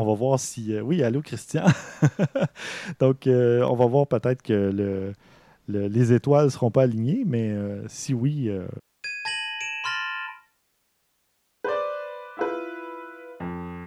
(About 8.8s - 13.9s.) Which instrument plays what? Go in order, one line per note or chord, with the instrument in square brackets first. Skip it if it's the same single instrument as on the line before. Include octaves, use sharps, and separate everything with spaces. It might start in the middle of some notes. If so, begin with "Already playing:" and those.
[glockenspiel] G#6 D#7
A5 G#6 A#6 D#7 F#7
D7 E7
B5 C6 F6 A6 A#6
[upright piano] B4 C5 D5
E4 F4 B4
F2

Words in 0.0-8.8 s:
va voir si. oui, allô, Christian? donc, on va voir peut-être que le, les étoiles ne seront pas alignées, mais euh, si oui, euh,